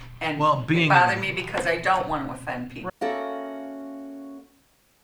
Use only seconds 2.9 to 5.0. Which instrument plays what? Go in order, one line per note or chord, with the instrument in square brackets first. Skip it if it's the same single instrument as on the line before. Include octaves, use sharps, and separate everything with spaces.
[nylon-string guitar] A#3 C#4 F#4 A4 E5 F5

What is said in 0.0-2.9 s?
And Well, being- it bothered me because I don't want to offend people.